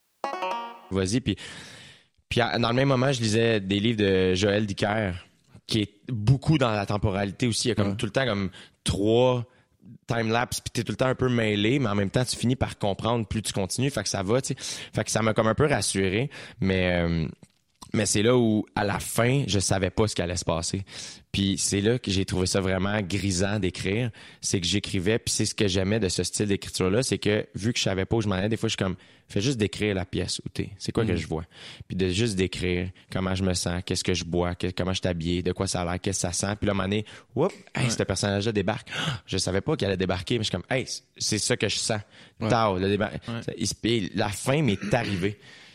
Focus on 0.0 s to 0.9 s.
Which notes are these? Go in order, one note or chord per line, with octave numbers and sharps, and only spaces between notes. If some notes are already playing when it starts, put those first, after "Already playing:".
C#4
F#4
F#3
A#3